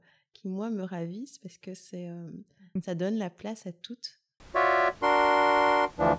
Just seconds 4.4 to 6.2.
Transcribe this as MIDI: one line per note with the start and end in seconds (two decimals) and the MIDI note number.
4.55 4.88 65
4.55 4.88 66
4.55 4.88 73
4.55 4.88 74
4.55 4.88 76
5.02 5.85 62
5.02 5.85 66
5.02 5.85 70
5.02 5.85 84
5.99 6.13 38
5.99 6.13 52
5.99 6.13 53
5.99 6.13 62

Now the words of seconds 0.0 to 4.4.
qui moi, me ravissent parce que c'est, ça donne la place à toutes